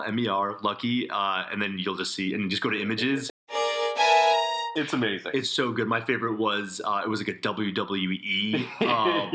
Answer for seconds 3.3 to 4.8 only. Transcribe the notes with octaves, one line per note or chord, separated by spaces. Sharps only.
G#4 A#4 D5
A#4 B4 E5 G#5 A5
A#5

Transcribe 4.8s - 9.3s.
It's amazing. It's so good. My favorite was uh, it was like a WWE uh, Yeah.